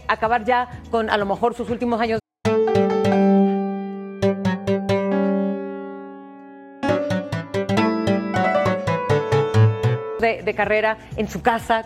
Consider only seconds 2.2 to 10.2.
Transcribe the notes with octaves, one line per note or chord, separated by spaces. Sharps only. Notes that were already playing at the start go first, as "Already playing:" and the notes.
A3 A4
G4
G3
A4
G3
G4
G3
F#3
G3
G3
C#4
C#4
F#3 D4
F#3
E3
G3
G3
A3 E4
G3
F#3 F#5
E5
D5
F#3 C#5
E3 B4
D3 A4
C#3 A4
A2
B2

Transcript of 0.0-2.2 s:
acabar ya con a lo mejor sus últimos años